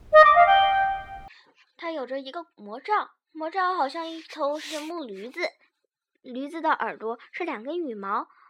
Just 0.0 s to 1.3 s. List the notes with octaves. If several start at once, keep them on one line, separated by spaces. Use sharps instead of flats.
D#5
D6
F5
G5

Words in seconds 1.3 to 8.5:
她有着一个魔杖，魔杖好像一头是木驴子。驴子的耳朵是两根羽毛，